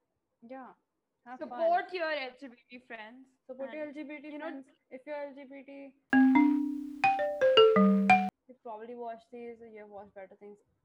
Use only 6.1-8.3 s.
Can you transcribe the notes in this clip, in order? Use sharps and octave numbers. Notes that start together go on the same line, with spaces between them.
C4
D4
G5
D5
C5
A4
G3
F#5